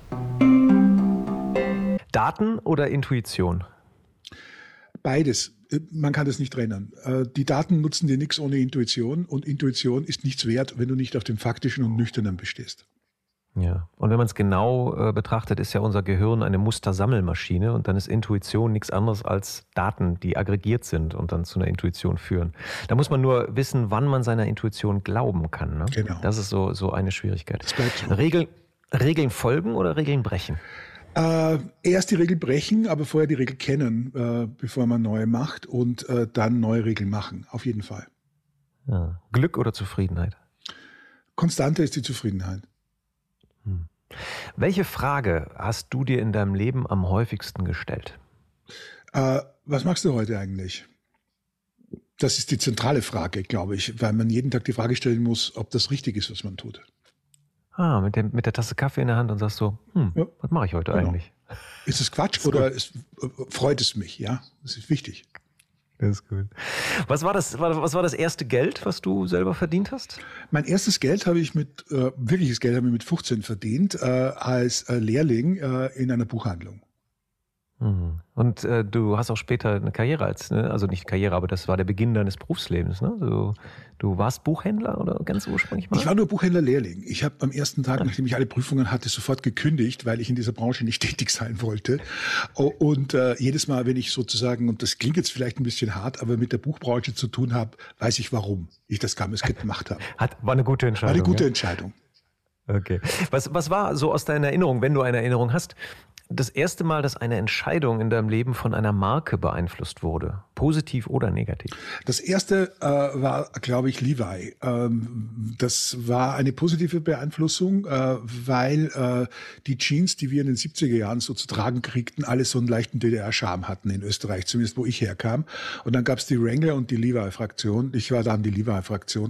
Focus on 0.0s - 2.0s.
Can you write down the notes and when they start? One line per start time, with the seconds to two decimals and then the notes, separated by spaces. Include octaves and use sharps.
0.12 B2
0.41 C4 D5
0.69 G3
0.98 C2
1.27 C2
1.56 G3 C5